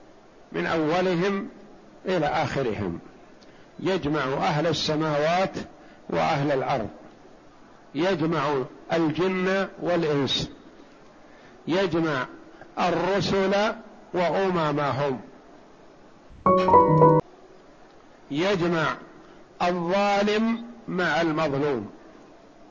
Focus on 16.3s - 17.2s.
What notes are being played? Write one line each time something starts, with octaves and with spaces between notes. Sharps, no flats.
F#3 C#5 C#6
A#5
B4 B5
D#3
B4 B5